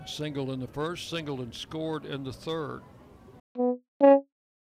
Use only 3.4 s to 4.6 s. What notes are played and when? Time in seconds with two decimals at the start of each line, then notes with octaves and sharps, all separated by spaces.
3.58 B3
4.01 C#4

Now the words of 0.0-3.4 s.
singled in the first, singled and scored in the third.